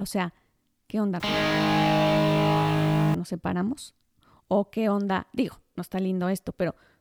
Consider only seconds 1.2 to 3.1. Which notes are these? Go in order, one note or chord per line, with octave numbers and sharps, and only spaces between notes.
D#3 G#3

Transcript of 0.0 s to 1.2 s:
O sea, ¿qué onda?